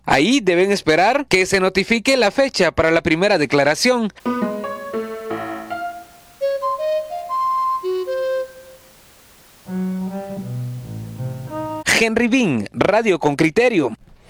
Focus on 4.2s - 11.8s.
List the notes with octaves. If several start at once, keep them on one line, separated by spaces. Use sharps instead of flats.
B3
G#3
C#5
A3
A1
F5
C#5
C6
D#5
F5
C6
F#4
C5
F#3
G3
B2
A1
C3
D#4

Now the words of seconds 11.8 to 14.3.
Henry Bean, Radio con Criterio.